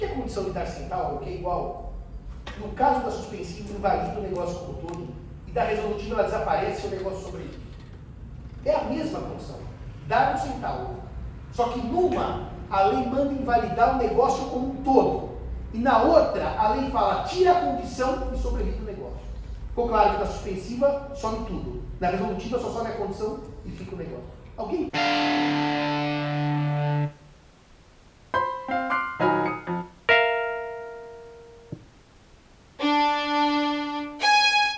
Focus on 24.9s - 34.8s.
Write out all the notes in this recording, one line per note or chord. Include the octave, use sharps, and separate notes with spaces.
D3 F5
C5 B5 C6 G6
C4 F5
C6 D6 F6 F#6 C7
D#1 F#3 D#4 G#5 B5 F6
D#6 C#7
F2
A#4 E5 F5
D4
G#5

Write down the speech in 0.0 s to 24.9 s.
a condição de dar centavo, que é igual, no caso da suspensiva, invalida o negócio como todo, e da resolutiva ela desaparece e o negócio sobrevive? É a mesma condição. Dar um centavo. Só que numa, a lei manda invalidar o negócio como um todo. E na outra, a lei fala, tira a condição e sobrevive o negócio. Ficou claro que na suspensiva some tudo. Na resolutiva só some a condição e fica o negócio. Alguém